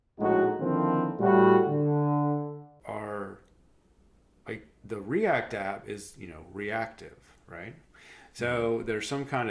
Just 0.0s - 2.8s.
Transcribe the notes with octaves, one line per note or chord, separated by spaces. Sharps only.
A#1 A2 G#3 D#4 F#4
D3 D#3 F3 A#3 C4 E4
A2 G3 F#4
D3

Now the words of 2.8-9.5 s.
are like the React app is you know reactive, right? So there's some kind